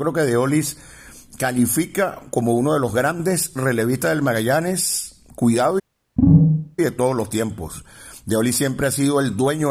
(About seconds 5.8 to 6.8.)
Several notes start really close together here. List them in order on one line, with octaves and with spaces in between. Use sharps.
B3 C#4 F3 D#3